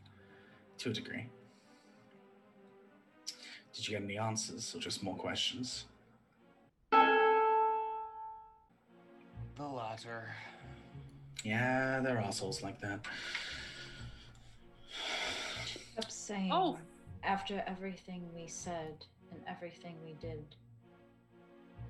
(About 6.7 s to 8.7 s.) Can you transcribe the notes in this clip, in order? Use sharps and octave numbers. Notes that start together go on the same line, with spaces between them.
A4 G#5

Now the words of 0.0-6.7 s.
to a degree. Did you get any answers or just more questions?